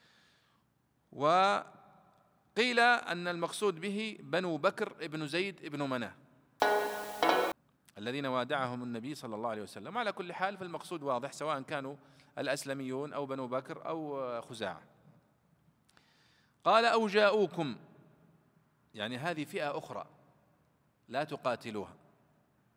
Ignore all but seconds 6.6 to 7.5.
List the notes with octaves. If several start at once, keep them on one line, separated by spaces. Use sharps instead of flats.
G#3
E3
F#3